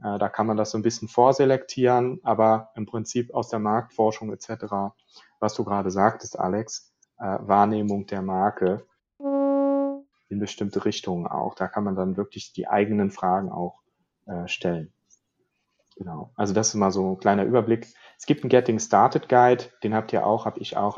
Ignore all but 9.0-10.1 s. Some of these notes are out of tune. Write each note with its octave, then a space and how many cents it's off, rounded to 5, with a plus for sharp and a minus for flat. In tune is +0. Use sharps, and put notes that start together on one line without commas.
C#4 +0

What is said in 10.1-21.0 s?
in bestimmte Richtungen auch. Da kann man dann wirklich die eigenen Fragen auch äh, stellen. Genau. Also das ist mal so ein kleiner Überblick. Es gibt einen Getting Started Guide, den habt ihr auch, habe ich auch.